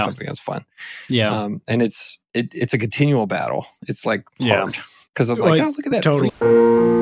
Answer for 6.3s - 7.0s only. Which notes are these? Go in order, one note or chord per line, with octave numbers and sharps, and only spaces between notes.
A#2 A#4
F3